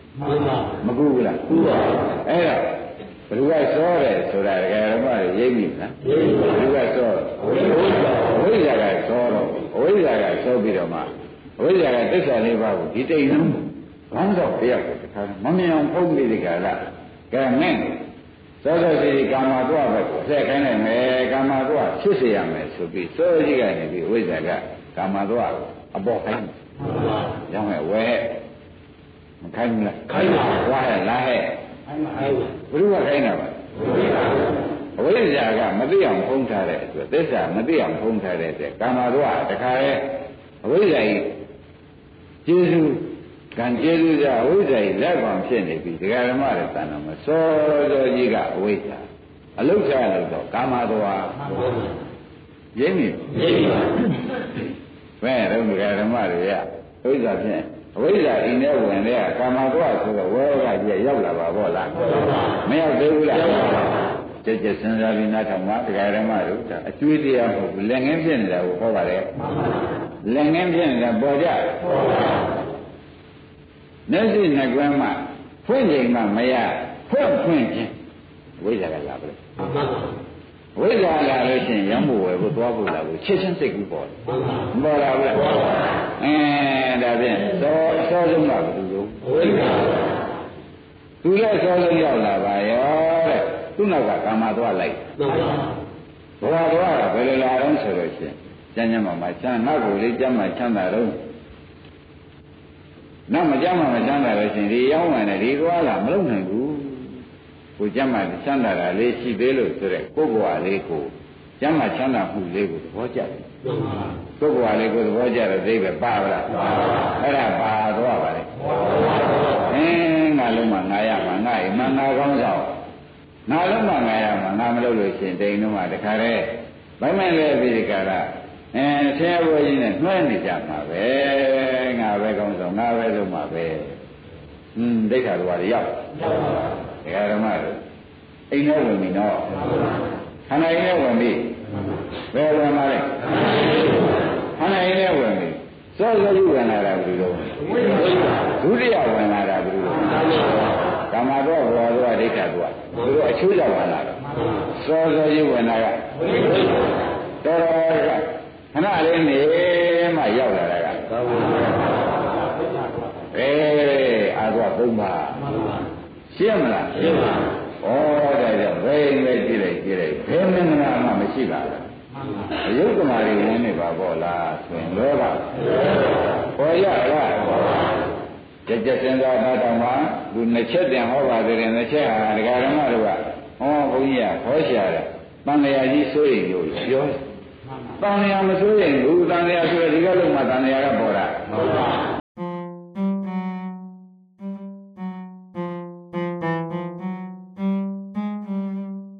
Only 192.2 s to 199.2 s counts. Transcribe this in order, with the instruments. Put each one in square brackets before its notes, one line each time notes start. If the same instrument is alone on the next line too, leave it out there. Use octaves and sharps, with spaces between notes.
[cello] F3
G3
F#3
G3
F#3
F3
F3
E3
F3
F#3
G3
G#3
G3